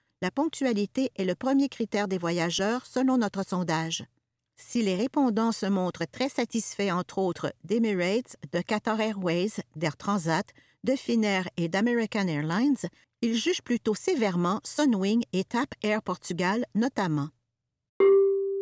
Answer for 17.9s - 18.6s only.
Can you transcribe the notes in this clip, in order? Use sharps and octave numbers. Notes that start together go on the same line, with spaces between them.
G4